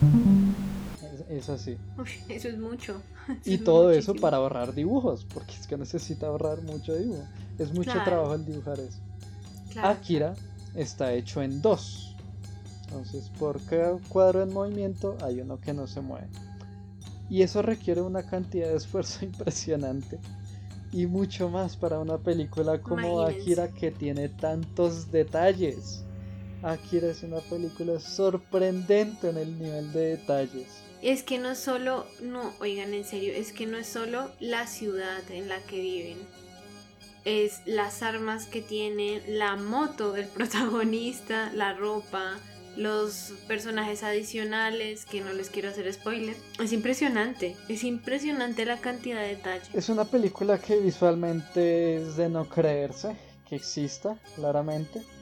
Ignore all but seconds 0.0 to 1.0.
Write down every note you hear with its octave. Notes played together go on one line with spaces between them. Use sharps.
D3
A#3
G3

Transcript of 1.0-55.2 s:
Es, así. eso es mucho. y todo eso para ahorrar dibujos, porque es que necesita ahorrar mucho dibujo. Es mucho trabajo el dibujar eso. Akira está hecho en dos. Entonces, por cada cuadro en movimiento hay uno que no se mueve. Y eso requiere una cantidad de esfuerzo impresionante. Y mucho más para una película como Akira que tiene tantos detalles. Akira es una película sorprendente en el nivel de detalles. Es que no solo, no, oigan en serio, es que no es solo la ciudad en la que viven. Es las armas que tienen, la moto del protagonista, la ropa, los personajes adicionales, que no les quiero hacer spoiler. Es impresionante, es impresionante la cantidad de detalles. Es una película que visualmente es de no creerse que exista, claramente.